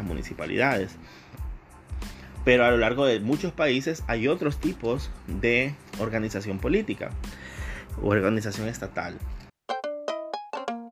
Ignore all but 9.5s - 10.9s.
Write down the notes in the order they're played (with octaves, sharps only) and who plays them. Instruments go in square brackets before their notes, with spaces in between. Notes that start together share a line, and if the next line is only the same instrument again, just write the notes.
[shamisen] A4 C5 G5
D4
E4 D#5
G#5
C4 C#4 A5
A#3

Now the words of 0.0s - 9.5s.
municipalidades. Pero a lo largo de muchos países hay otros tipos de organización política organización estatal.